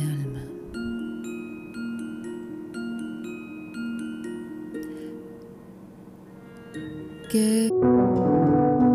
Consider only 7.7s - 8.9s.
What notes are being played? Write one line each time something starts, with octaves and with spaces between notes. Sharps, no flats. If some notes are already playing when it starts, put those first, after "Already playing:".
Already playing: F#4
B2 B3
G3
F#3
B3
D3
E3
D3 B3
B3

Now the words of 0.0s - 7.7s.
alma. ¿Qué